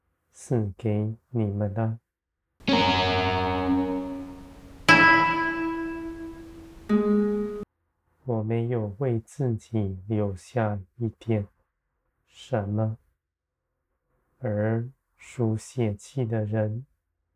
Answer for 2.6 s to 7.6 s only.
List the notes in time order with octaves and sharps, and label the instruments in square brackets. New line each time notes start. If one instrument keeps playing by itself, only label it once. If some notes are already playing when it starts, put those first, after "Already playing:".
[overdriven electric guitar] C#4 A#4
[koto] E4
[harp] G#3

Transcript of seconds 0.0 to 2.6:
赐给你们的，